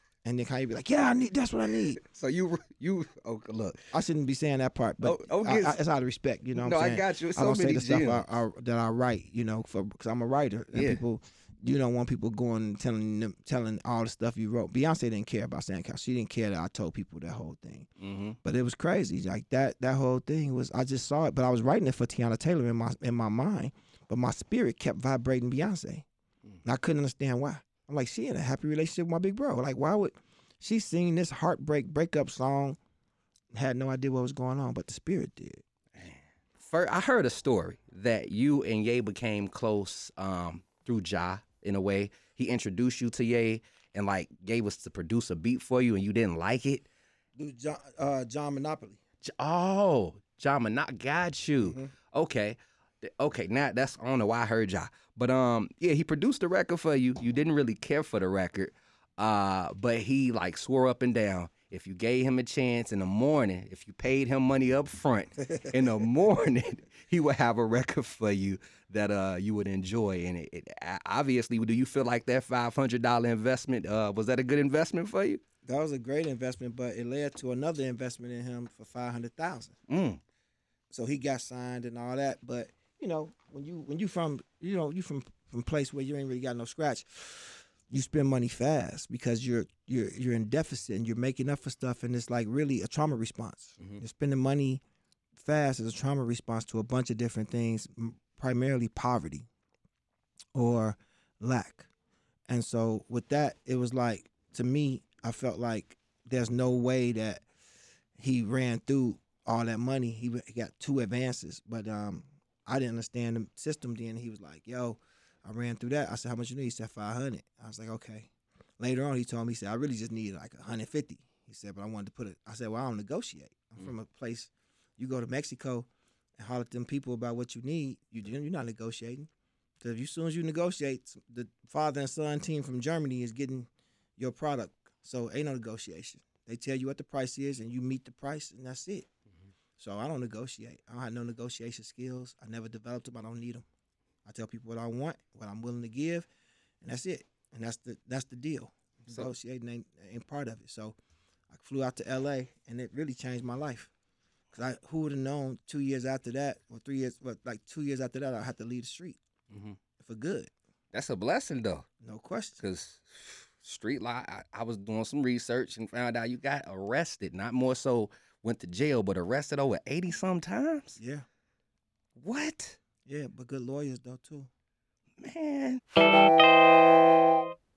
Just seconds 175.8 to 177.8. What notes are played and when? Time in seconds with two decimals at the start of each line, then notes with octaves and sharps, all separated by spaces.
175.97 E3 G3 A4
176.13 E3 G5
176.40 C5 D#5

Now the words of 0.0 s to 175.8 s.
And then Kanye be like, "Yeah, I need. That's what I need." So you you oh look. I shouldn't be saying that part, but Oh, oh, I- I- it's out of respect. You know, what No, I'm I got you. It's I so don't say many the stuff gems. I, I, that I write. You know, for because I'm a writer, and Yeah. people, you don't want people going and telling them, telling all the stuff you wrote. Beyonce didn't care about Sandcastle. She didn't care that I told people that whole thing. Mm-hmm. But it was crazy. Like that that whole thing was I just saw it, but I was writing it for Teyana Taylor in my in my mind, but my spirit kept vibrating Beyonce. And I couldn't understand why. I'm like, she in a happy relationship with my big bro. Like, why would she sing this heartbreak breakup song? Had no idea what was going on, but the spirit did. First, I heard a story that you and Ye became close um, through Ja in a way. He introduced you to Ye and like Ye was to produce a beat for you and you didn't like it. Dude, John, uh, John Monopoly. J- Oh, Ja Monat got you. Okay. Okay, now that's I don't know why I heard Ja. But um yeah, he produced the record for you. You didn't really care for the record. Uh, but he like swore up and down if you gave him a chance in the morning, if you paid him money up front in the morning, he would have a record for you that uh you would enjoy. And it, it obviously, do you feel like that five hundred dollar investment uh was that a good investment for you? That was a great investment, but it led to another investment in him for five hundred thousand. Mm. So he got signed and all that. But you know, when you when you from you know you from from place where you ain't really got no scratch, you spend money fast because you're you're you're in deficit and you're making up for stuff, and it's like really a trauma response. You're spending money fast as a trauma response to a bunch of different things, primarily poverty or lack. And so with that, it was like to me, I felt like there's no way that he ran through all that money. He he got two advances, but um, I didn't understand the system. Then he was like, "Yo, I ran through that." I said, "How much you need?" He said, 500 I was like, "Okay." Later on, he told me, he said, "I really just need like 150." He said, "But I wanted to put it." I said, "Well, I don't negotiate. I'm mm. from a place. You go to Mexico and holler at them people about what you need. You you're not negotiating. Because as soon as you negotiate, the father and son team from Germany is getting your product. So ain't no negotiation. They tell you what the price is, and you meet the price, and that's it. So I don't negotiate. I don't have no negotiation skills. I never developed them. I don't need them. I tell people what I want, what I'm willing to give, and that's it. And that's the that's the deal. Negotiating ain't, ain't part of it. So I flew out to L.A. and it really changed my life. Cause I who would have known two years after that, or three years, but like two years after that, I had to leave the street mm-hmm. for good. That's a blessing though. No question. Cause street life, I, I was doing some research and found out you got arrested. Not more so went to jail, but arrested over eighty sometimes. Yeah, What, yeah, but good lawyers though too. man?